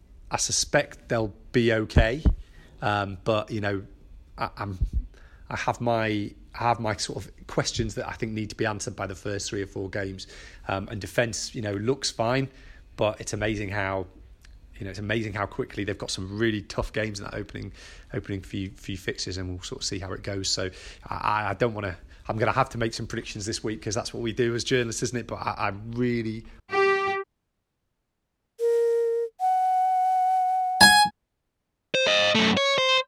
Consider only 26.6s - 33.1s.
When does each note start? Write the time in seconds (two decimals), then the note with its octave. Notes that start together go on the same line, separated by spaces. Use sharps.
26.71 G4
28.60 A#4
29.40 F#5
30.81 G#5
31.95 C5
32.07 C5 D#5
32.35 F#2 A3
32.57 C#5
32.78 C5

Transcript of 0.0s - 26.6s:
I suspect they'll be okay. Um, but you know, I, am I have my I have my sort of questions that I think need to be answered by the first three or four games. Um, and defence, you know, looks fine, but it's amazing how you know it's amazing how quickly they've got some really tough games in that opening opening few few fixes, and we'll sort of see how it goes. So I, I don't want to. I'm going to have to make some predictions this week because that's what we do as journalists, isn't it? But I, I really,